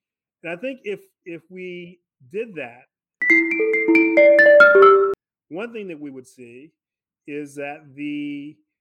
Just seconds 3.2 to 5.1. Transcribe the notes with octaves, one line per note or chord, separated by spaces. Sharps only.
B6
E4 C7
D7
A4
C7
E4
D7
D5 C7
A6
D5
F6
G4
E6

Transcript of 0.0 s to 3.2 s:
And I think if if we did that,